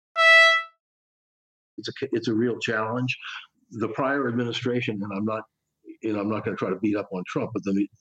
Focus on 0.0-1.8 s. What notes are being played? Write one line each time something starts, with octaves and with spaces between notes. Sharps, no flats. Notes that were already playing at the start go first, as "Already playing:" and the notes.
E5